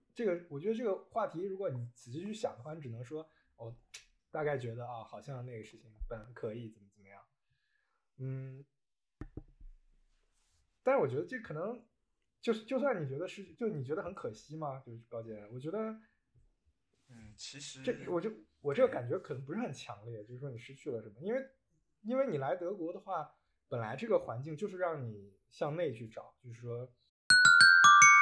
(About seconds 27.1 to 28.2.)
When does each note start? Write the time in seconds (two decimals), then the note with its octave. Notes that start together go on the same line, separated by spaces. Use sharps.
27.30 F#6
27.45 F6
27.61 G6
27.84 D6
28.02 C#7